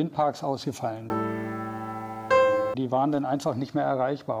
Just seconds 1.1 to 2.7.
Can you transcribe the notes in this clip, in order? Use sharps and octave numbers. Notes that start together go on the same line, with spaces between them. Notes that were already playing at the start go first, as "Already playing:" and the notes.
Already playing: A2 G3 A4
C5